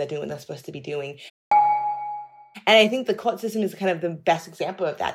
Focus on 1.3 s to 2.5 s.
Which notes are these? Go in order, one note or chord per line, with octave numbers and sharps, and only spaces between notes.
G#5